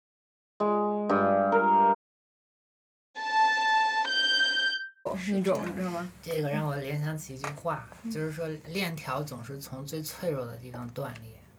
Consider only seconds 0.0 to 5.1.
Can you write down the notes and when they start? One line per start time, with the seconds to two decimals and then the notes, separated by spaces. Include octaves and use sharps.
0.60 G#3
1.09 G2
1.52 A#4
3.21 A5
4.09 G6